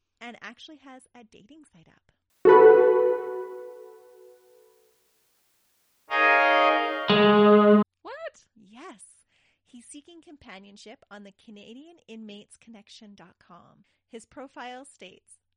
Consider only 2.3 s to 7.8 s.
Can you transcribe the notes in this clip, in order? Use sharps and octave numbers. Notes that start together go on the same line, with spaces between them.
F#4 A4 B4
D#4 G#4 A#4 C#5 D#5 F5
G#3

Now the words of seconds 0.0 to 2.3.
and actually has a dating site up.